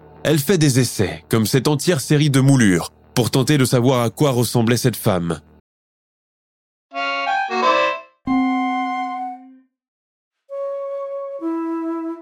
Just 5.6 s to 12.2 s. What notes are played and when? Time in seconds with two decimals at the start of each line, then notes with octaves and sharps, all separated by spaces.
6.94 C#4 F5
7.27 G5 G#5
7.50 A#3 F#4
7.62 E4 C5 D5
8.27 C4 F#5 C6
10.50 C#5
11.40 E4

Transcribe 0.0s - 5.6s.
elle fait des essais, comme cette entière série de moulures, pour tenter de savoir à quoi ressemblait cette femme.